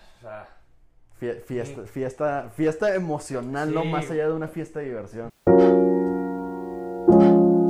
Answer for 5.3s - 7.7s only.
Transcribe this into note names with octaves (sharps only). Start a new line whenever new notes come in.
F#3 C#4 F4 A#4
F3 G#3 C#4